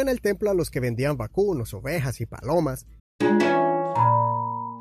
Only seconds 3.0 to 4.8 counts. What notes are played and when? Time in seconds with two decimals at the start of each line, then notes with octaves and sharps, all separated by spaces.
3.20 G#3 D4 F4
3.40 E3 C#4 E5
3.95 A#2 A#5 B5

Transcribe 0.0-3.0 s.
en el templo a los que vendían vacunos, ovejas y palomas